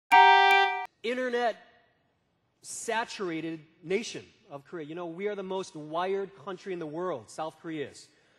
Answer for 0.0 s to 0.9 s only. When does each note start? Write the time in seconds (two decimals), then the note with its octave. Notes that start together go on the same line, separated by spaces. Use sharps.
0.12 G4 F#5 A#5 D7
0.51 D7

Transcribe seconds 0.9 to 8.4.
internet saturated nation of Korea. You know, we are the most wired country in the world, South Korea is.